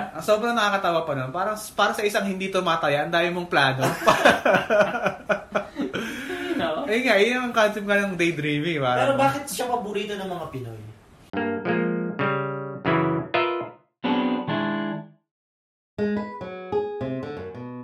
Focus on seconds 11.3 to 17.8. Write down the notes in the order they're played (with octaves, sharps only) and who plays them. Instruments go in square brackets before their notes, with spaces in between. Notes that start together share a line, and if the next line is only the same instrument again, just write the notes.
[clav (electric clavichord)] G2 A#3
F3 G#3 A#3
C#3 G3
F#2 C#3 E3 E4
F4 A#4 B4 D#5 E5
[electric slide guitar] F#3 B3 C4 D4 G#4
D#3 G#3 D4 E4
[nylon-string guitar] G#3
B4
F#3
G#4
C3
D3
F#2
B2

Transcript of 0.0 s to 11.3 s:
Ang sobrang nakakatawa pa nun. Parang para sa isang hindi tumataya, ang dami mong plano. No? Ayun nga, yun ang concept nga ng daydreaming. Parang, Pero bakit siya paborito ng mga Pinoy?